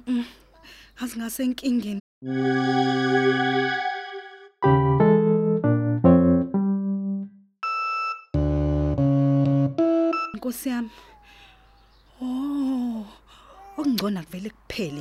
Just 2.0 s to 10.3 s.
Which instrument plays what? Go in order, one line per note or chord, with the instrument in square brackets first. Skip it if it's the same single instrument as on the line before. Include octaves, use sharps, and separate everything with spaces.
[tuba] C3 [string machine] G4 F#5 G#6
[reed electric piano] D#2 C#3 G4 B5
E3 G#3 A4
A#2 D4
F2 C4 C#5
G3
[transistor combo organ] E6
D2
C#3
C#3
E4
E6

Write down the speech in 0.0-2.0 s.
mm. Asingase enkingeni